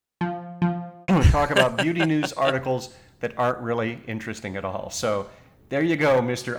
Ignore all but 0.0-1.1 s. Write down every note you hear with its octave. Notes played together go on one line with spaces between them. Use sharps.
F3
F3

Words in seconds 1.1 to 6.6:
talk about beauty news articles that aren't really interesting at all. So there you go, mister.